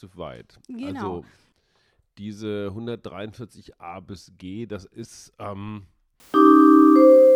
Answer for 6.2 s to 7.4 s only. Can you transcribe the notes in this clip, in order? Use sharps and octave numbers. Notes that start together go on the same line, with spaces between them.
C#4 D#4 G4 D6
C5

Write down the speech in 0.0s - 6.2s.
zu weit. Genau. Also diese 143a bis g, das ist, ähm,